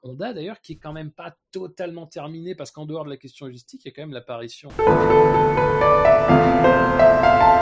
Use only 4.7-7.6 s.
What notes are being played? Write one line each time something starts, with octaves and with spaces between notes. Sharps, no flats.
A4
E2 D3 F3 A3 B4
A4
A4
B4
D5
E5
E2 C3 F3 A3 F5
C5
E5
F5
A5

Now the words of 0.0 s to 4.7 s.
Honda d'ailleurs qui est quand même pas totalement terminé parce qu'en dehors de la question logistique, il y a quand même l'apparition,